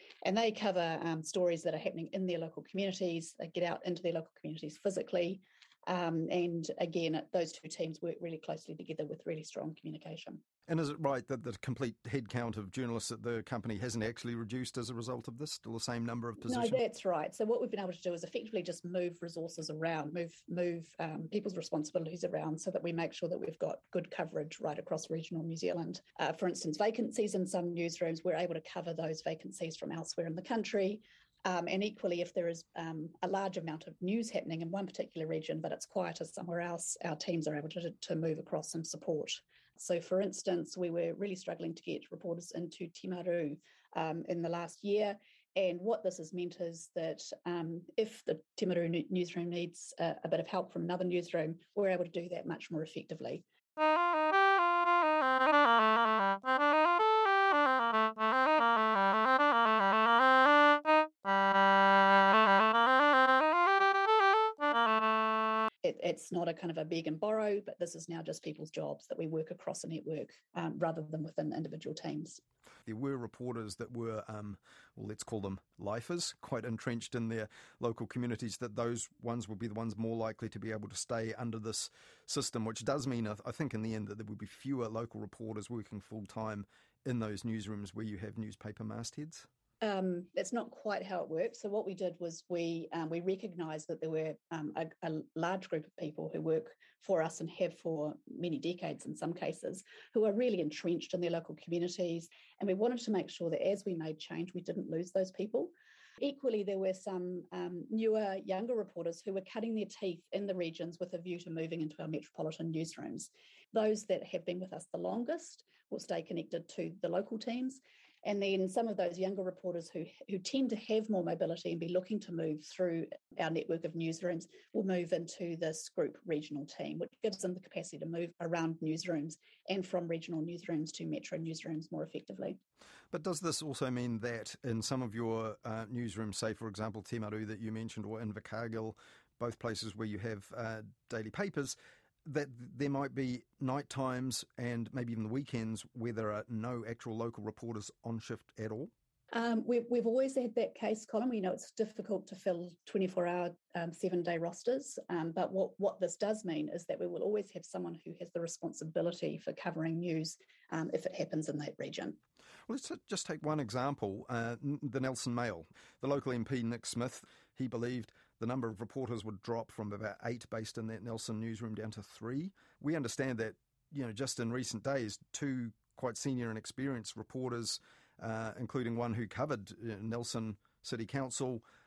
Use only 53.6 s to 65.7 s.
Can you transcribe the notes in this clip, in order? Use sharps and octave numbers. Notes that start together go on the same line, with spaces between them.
D#4
F4
D#4
G4
F4
F4
D#4
C4
C4
D#4
D4
A#3
A3
A#3
A3
G3
C4
D4
D#4
F4
A4
G4
D4
C4
A#3
A3
A3
C4
D#4
A#3
A3
G3
A3
C4
D4
A#3
A3
G3
A3
A#3
C4
D4
D#4
G3
G3
A3
G3
A3
A#3
C4
D4
C4
C4
D#4
F4
G4
G4
G4
A4
G4
A4
D4
A#3
A3
A3